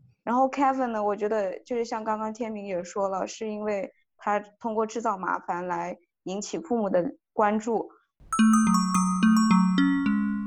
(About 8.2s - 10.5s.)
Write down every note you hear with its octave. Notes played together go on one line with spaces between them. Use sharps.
E6
A3
D#6
F#3
C#6
F#3 D#6
A3
C#6
F#3
C#4
G#3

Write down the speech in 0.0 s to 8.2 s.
然后 Kevin 呢，我觉得就是像刚刚天明也说了，是因为他通过制造麻烦来引起父母的。关注，